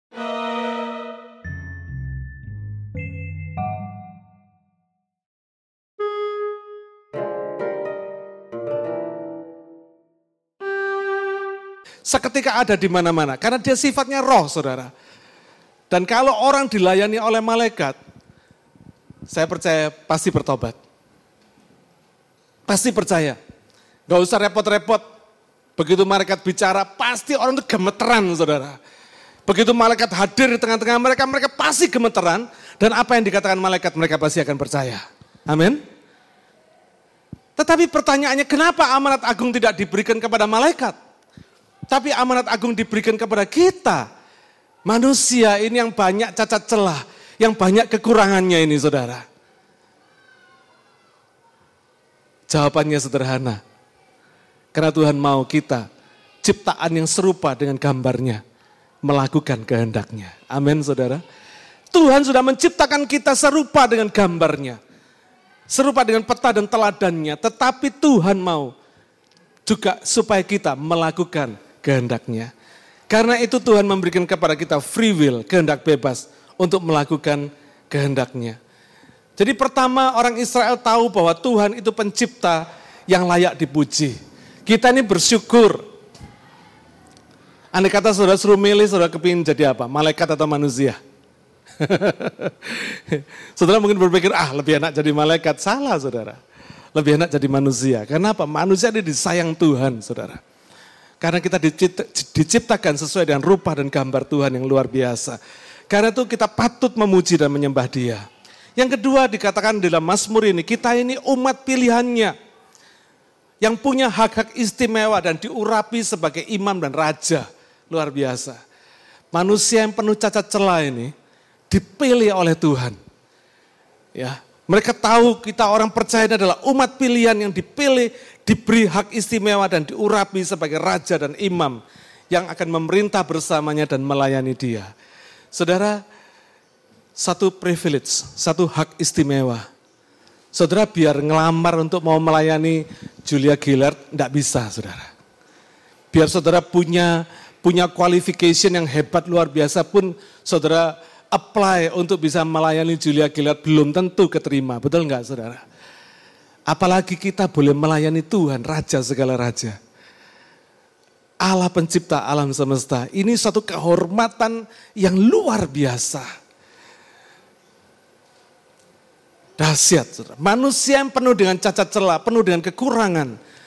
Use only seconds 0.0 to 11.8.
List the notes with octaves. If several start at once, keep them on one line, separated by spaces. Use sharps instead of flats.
A#3 B4 D#5 E5
F2 C#3 A6
C2
G#1 G#2
F#2 D#3 C#4 C7 E7
G#2 F3 G3 F#5 D6
G#4
D3 F3 G#3
G3 A#4 F5
D#5
A#2
D3 D4
E3 A#4
G4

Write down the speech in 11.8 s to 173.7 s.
seketika ada di mana-mana. Karena dia sifatnya roh, saudara. Dan kalau orang dilayani oleh malaikat, saya percaya pasti bertobat. Pasti percaya. Gak usah repot-repot. Begitu malaikat bicara, pasti orang itu gemeteran, saudara. Begitu malaikat hadir di tengah-tengah mereka, mereka pasti gemeteran. Dan apa yang dikatakan malaikat, mereka pasti akan percaya. Amin. Tetapi pertanyaannya, kenapa amanat agung tidak diberikan kepada malaikat? Tapi amanat agung diberikan kepada kita. Manusia ini yang banyak cacat celah, yang banyak kekurangannya ini saudara. Jawabannya sederhana. Karena Tuhan mau kita ciptaan yang serupa dengan gambarnya melakukan kehendaknya. Amin saudara. Tuhan sudah menciptakan kita serupa dengan gambarnya. Serupa dengan peta dan teladannya. Tetapi Tuhan mau juga supaya kita melakukan kehendaknya. Karena itu Tuhan memberikan kepada kita free will, kehendak bebas untuk melakukan kehendaknya. Jadi pertama orang Israel tahu bahwa Tuhan itu pencipta yang layak dipuji. Kita ini bersyukur. Andai kata saudara suruh milih, saudara kepingin jadi apa? Malaikat atau manusia? saudara mungkin berpikir, ah lebih enak jadi malaikat. Salah saudara. Lebih enak jadi manusia. Kenapa? Manusia ini disayang Tuhan saudara. Karena kita diciptakan sesuai dengan rupa dan gambar Tuhan yang luar biasa. Karena itu kita patut memuji dan menyembah dia. Yang kedua dikatakan dalam Mazmur ini, kita ini umat pilihannya. Yang punya hak-hak istimewa dan diurapi sebagai imam dan raja. Luar biasa. Manusia yang penuh cacat celah ini dipilih oleh Tuhan. Ya, mereka tahu kita orang percaya ini adalah umat pilihan yang dipilih, diberi hak istimewa dan diurapi sebagai raja dan imam yang akan memerintah bersamanya dan melayani dia. Saudara, satu privilege, satu hak istimewa. Saudara biar ngelamar untuk mau melayani Julia Gillard, tidak bisa saudara. Biar saudara punya punya qualification yang hebat luar biasa pun saudara apply untuk bisa melayani Julia Gillard belum tentu keterima. Betul nggak saudara? Apalagi kita boleh melayani Tuhan, Raja segala Raja. Allah pencipta alam semesta. Ini satu kehormatan yang luar biasa. Dahsyat, saudara. Manusia yang penuh dengan cacat celah, penuh dengan kekurangan,